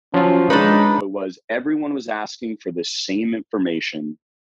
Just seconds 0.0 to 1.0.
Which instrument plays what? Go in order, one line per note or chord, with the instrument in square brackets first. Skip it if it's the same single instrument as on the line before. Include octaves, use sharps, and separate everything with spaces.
[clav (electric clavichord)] F3 F#3 F4 [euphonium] C#4
[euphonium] G#3 [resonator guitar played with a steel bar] D4 B4 [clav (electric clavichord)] D#4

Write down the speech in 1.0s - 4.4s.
it was everyone was asking for the same information